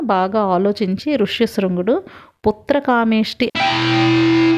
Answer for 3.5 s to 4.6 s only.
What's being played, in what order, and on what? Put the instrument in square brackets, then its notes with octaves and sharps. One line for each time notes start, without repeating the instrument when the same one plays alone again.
[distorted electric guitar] E4 G5